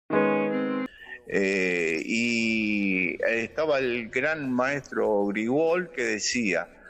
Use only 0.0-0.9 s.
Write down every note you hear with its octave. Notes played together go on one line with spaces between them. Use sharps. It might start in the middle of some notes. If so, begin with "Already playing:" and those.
D#3 G#3 B3 C#4
C4